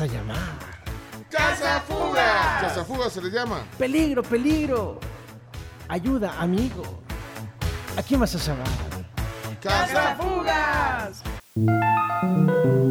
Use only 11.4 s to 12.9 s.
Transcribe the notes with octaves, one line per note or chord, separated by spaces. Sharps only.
A2
F5
A5
D#6
F5
F#3
D#3
B4
C3